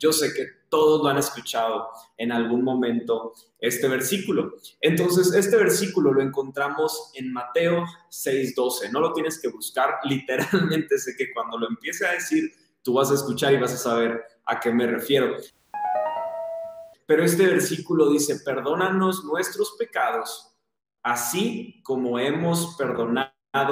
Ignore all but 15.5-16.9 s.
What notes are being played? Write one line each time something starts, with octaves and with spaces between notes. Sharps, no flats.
G#5
F#5
D#5
A#5
E5